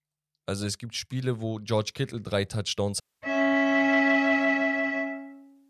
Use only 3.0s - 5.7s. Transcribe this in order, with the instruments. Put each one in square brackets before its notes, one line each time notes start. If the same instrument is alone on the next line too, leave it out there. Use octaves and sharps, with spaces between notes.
[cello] C#4 E5